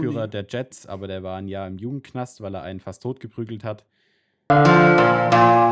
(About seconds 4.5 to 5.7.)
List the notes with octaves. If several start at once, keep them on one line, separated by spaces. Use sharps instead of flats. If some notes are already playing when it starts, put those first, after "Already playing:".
Already playing: D3 F5
F3
A#2
A#2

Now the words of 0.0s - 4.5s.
Anführer der Jets, aber der war ein Jahr im Jugendknast, weil er einen fast totgeprügelt hat.